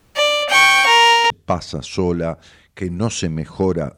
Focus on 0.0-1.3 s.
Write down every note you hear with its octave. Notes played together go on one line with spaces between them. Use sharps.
D5
G5 C#6
A#4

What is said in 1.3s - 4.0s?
pasa sola, que no se mejora